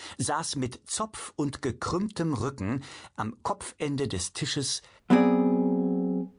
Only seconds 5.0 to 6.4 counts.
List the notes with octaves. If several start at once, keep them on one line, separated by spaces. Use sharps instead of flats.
F#3 B3 C4 G#4 D5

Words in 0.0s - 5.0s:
saß mit Zopf und gekrümmtem Rücken am Kopfende des Tisches,